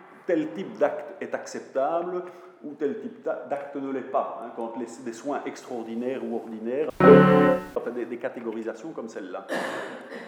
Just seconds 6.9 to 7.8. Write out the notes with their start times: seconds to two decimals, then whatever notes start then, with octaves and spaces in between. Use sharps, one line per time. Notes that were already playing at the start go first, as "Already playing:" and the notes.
7.00 F#3
7.04 C4
7.07 D3